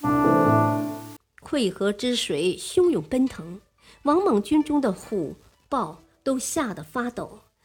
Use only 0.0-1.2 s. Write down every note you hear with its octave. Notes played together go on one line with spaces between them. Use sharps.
C2 D4
C3 E3 A3 C4
A2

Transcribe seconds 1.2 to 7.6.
溃河之水汹涌奔腾。王莽军中的虎、豹都吓得发抖，